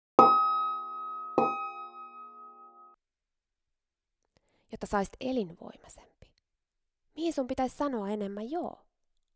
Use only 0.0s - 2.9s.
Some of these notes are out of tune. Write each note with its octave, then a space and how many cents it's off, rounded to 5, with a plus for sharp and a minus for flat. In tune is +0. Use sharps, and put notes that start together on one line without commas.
D#6 +35
D#6 +30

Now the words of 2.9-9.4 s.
Jotta saisit elinvoimaisen. Mihin sun pitäisi sanoa enemmän joo?